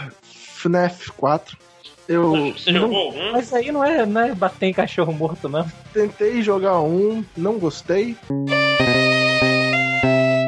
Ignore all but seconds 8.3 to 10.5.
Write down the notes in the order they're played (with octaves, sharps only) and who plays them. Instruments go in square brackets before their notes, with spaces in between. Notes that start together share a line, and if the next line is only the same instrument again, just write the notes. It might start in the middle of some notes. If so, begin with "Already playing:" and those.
Already playing: [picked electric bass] C#3
[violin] D5
[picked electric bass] C3 [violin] D#5
[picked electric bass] B2
C3
C3
[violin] F5
[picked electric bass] C3 [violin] E5